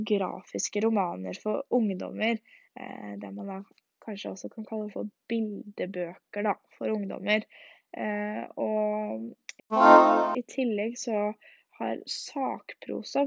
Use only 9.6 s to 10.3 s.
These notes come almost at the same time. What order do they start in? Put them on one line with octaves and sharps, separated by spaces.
A3 C4 F4 D#4